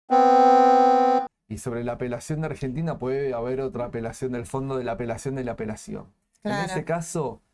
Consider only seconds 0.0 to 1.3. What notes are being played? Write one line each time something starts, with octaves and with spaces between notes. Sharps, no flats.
B3 C4